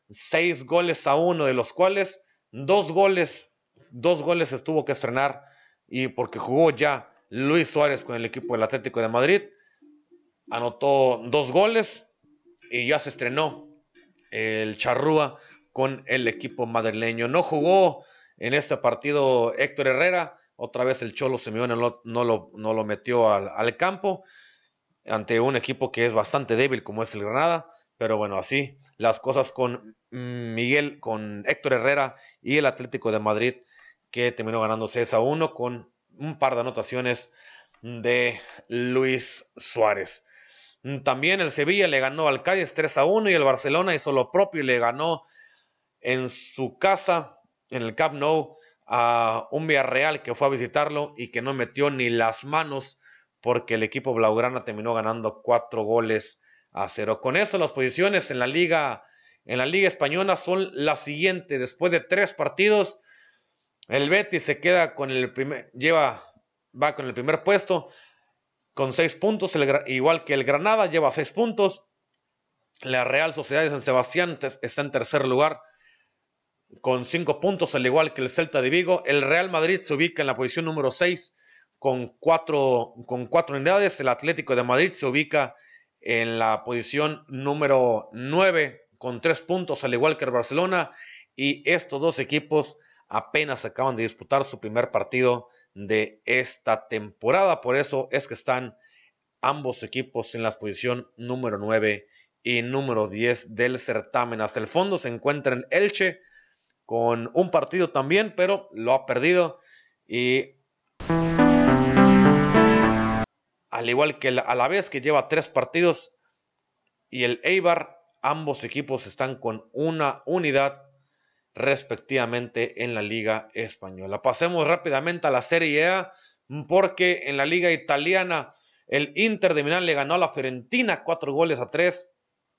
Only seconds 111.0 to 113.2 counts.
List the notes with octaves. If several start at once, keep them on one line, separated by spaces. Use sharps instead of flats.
E3
B3 D4
C3
G3 C4
D3
A3 E4 A4
A2